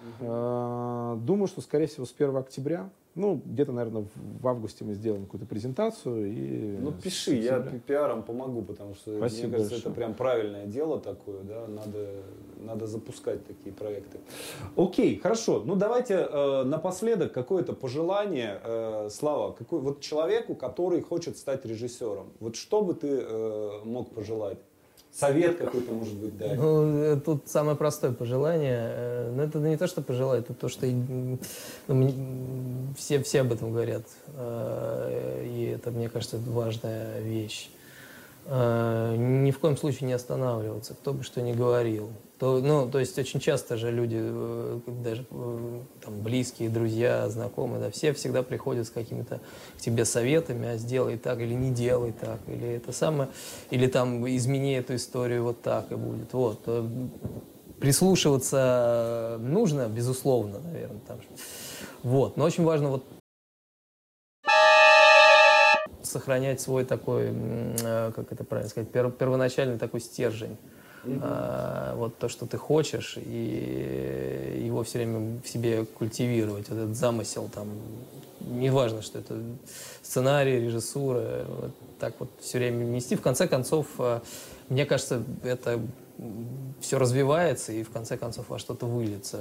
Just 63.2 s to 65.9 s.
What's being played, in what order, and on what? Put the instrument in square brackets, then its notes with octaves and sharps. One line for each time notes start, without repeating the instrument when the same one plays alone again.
[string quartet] D5 D#5 [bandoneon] G#5 A5 E6